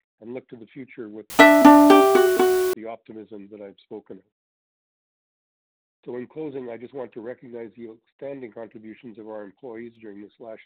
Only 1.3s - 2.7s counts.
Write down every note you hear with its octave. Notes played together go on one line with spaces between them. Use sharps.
D4 E5
D4
G4
F#4
F#4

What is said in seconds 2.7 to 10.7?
the optimism that I've spoken of. So in closing, I just want to recognize the outstanding contributions of our employees during this last